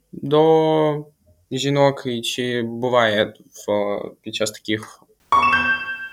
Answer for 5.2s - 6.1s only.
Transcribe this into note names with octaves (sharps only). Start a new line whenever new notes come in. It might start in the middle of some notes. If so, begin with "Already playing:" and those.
C#6
E7
G6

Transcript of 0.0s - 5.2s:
до жінок, і чи буває в, під час таких